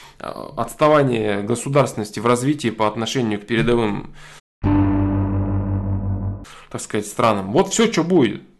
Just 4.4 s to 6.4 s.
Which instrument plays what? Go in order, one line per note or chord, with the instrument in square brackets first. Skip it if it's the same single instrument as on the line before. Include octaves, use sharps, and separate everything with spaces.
[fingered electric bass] F#1 G2 C#4 D4